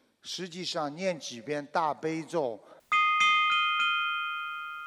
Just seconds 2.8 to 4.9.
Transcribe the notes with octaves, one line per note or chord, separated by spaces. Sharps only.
D#6 C7 D#7 G7
D#6 C7 D#7 G7
F6 D#7 G7
F6 D#7 G7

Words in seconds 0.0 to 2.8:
实际上念几遍大悲咒，